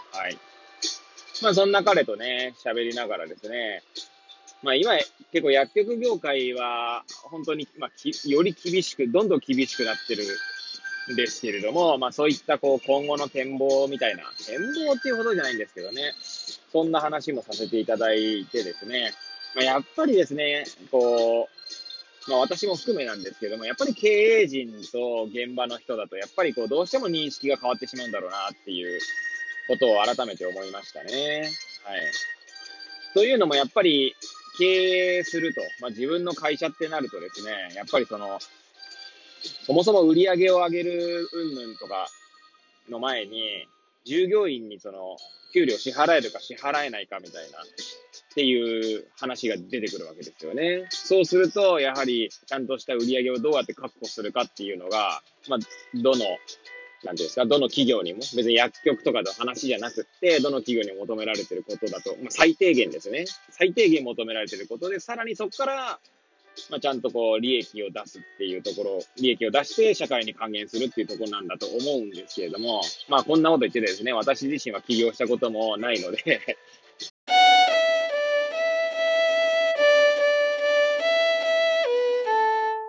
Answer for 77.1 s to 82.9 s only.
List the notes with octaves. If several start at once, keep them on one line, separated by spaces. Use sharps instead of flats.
F#5
E5
D5
E5
E5
D5
D5
D5
E5
E5
B4
A4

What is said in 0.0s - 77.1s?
はい。まあそんな彼とね、喋りながらですね、まあ今結構薬局業界は本当に、まあ、より厳しく、どんどん厳しくなってるんですけれども、まあそういったこう今後の展望みたいな、展望っていうほどじゃないんですけどね、そんな話もさせていただいてですね、まあやっぱりですね、こう、まあ私も含めなんですけども、やっぱり経営陣と現場の人だと、やっぱりこう、どうしても認識が変わってしまうんだろうなっていうことを改めて思いましたね。はい。というのも、やっぱり経営すると、まあ自分の会社ってなるとですね、やっぱりその、そもそも売り上げを上げる云々とかの前に、従業員にその、給料支払えるか支払えないかみたいな、っていう話が出てくるわけですよね。そうすると、やはり、ちゃんとした売り上げをどうやって確保するかっていうのが、まあ、どの、なんていうんですか、どの企業にも、別に薬局とかの話じゃなくって、どの企業に求められてることだと、まあ、最低限ですね。最低限求められてることで、さらにそこから、まあ、ちゃんとこう、利益を出すっていうところ、利益を出して社会に還元するっていうところなんだと思うんですけれども、まあ、こんなこと言っててですね、私自身は起業したこともないので